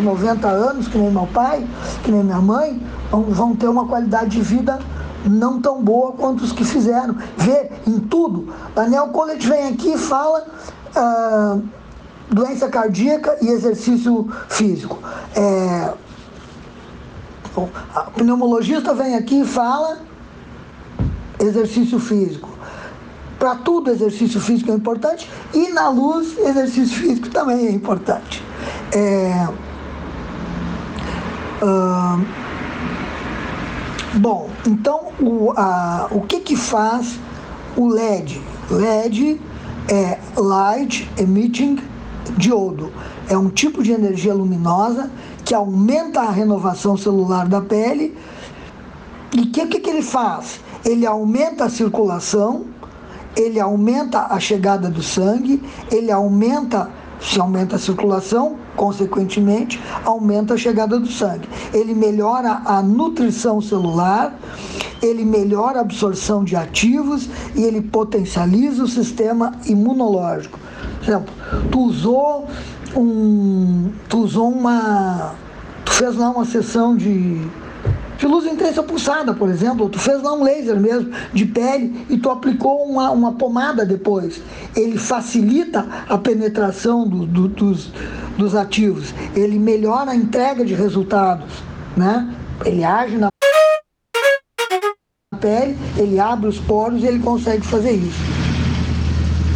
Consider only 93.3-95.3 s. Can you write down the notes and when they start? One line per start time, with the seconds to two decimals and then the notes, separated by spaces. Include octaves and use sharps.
93.41 C#5
93.53 D#5
94.14 A#4
94.23 C#5
94.58 A#4
94.70 F#4
94.82 G#4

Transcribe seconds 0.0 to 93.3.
90 anos, que nem meu pai, que nem minha mãe, vão, vão ter uma qualidade de vida não tão boa quanto os que fizeram. Vê em tudo. Daniel Collett vem aqui e fala ah, doença cardíaca e exercício físico. É, pneumologista vem aqui e fala exercício físico. Para tudo, exercício físico é importante e na luz, exercício físico também é importante. É, bom, então o, a, o que, que faz o LED? LED é Light Emitting Diodo. É um tipo de energia luminosa que aumenta a renovação celular da pele. E o que, que, que ele faz? Ele aumenta a circulação ele aumenta a chegada do sangue, ele aumenta, se aumenta a circulação, consequentemente, aumenta a chegada do sangue. Ele melhora a nutrição celular, ele melhora a absorção de ativos e ele potencializa o sistema imunológico. Por exemplo, tu usou um. Tu usou uma. Tu fez lá uma sessão de de luz intensa pulsada, por exemplo, tu fez lá um laser mesmo de pele e tu aplicou uma, uma pomada depois. Ele facilita a penetração do, do, dos, dos ativos, ele melhora a entrega de resultados, né? Ele age na